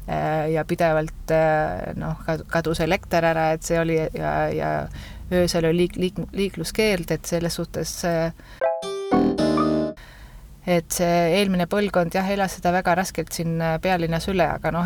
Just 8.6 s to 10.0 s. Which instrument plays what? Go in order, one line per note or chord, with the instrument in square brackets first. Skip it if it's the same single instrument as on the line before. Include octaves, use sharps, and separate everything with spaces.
[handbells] C5 E5 G#5
[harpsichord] G4
[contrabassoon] E1 [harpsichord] C2 [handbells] B4 F#5 C#6
[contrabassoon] D#2 [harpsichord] G#3 A3 D4
[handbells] D6 D#6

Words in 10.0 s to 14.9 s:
et see eelmine põlvkond jah, elas seda väga raskelt siin äh, pealinnas üle, aga noh,